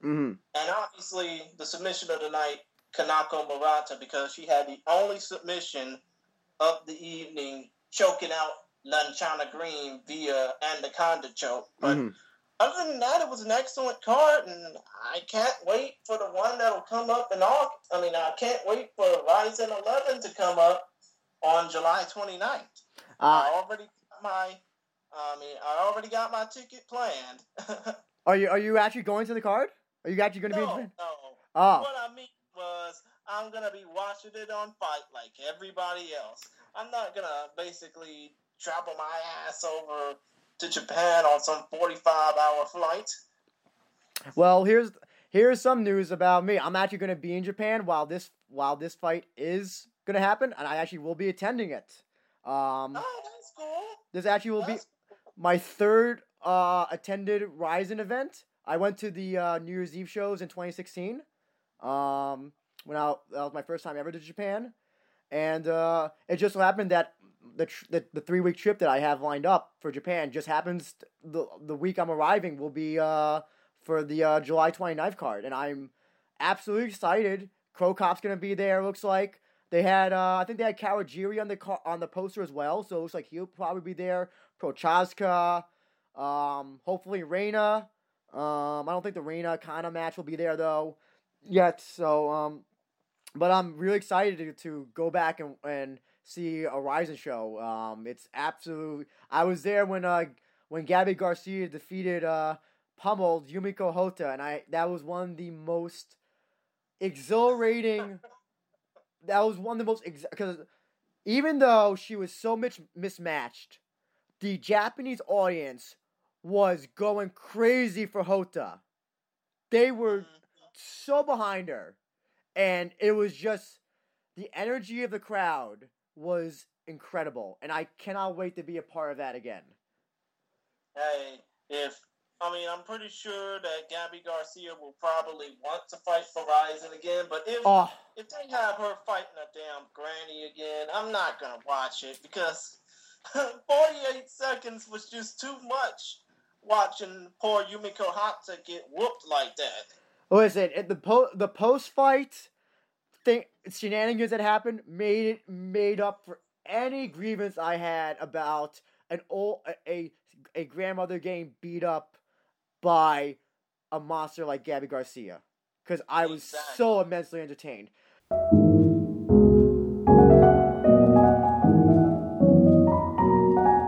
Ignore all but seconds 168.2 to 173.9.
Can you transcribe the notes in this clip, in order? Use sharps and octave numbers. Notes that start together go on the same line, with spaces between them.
E5
G#2 E3 A#3
C#2 B2 G#3
C#2 C#3 F#3 A#3 G#5
F#5
E5
F#5
A#2 F#3 B3 D#5
D#5
G#5
F#5
G#5
G#2 E3 A#3 F#5
E5
F#5
E5
F#2 E3 B3 C#5
D#5
A#5
B5
B2 F#3 A#3 A#5
F#5
G#5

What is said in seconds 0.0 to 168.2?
Mm-hmm. And obviously, the submission of the night, Kanako Murata, because she had the only submission of the evening, choking out Lanchana Green via Anaconda choke. But Mhm. Other than that, it was an excellent card, and I can't wait for the one that'll come up in August. I mean, I can't wait for Rizin 11 to come up on July 29th. I Uh, already got my, I mean, I already got my ticket planned. are you are you actually going to the card? Are you actually going to be? no, in no. Oh, What I mean was, I'm gonna be watching it on FITE like everybody else. I'm not gonna basically travel my ass over to Japan on some 45 hour flight. well, here's here's some news about me. I'm actually going to be in Japan while this while this fight is going to happen, and I actually will be attending it. Um, Oh, that's cool. this actually will be That's my third uh, attended Rizin event. I went to the uh, New Year's Eve shows in 2016. Um, when I that was my first time ever to Japan, and uh, it just so happened that the tr- the, the three week trip that I have lined up for Japan just happens t- the the week I'm arriving will be uh, for the uh, July 29th card, and I'm absolutely excited. Cro Cop's gonna be there. Looks like they had uh, I think they had Kawajiri on the car- on the poster as well, so it looks like he'll probably be there. Prochazka, um, hopefully Reina. Um, I don't think the Reina Kana match will be there though yet. So, um, but I'm really excited to, to go back and, and see a Rizin show. Um, it's absolutely. I was there when uh when Gabby Garcia defeated uh pummeled Yumiko Hotta, and I that was one of the most exhilarating. that was one of the most because even though she was so much mismatched, the Japanese audience was going crazy for Hotta. They were so behind her, and it was just the energy of the crowd was incredible, and I cannot wait to be a part of that again. Hey, if I mean, I'm pretty sure that Gabby Garcia will probably want to fight for Rizin again, but if Oh, if they have her fighting a damn granny again, I'm not gonna watch it because 48 seconds was just too much. Watching poor Yumiko Hotta get whooped like that. listen, it- the po- the post fight thing shenanigans that happened made it made up for any grievance I had about an old a a, a grandmother getting beat up by a monster like Gabby Garcia because I was so immensely entertained.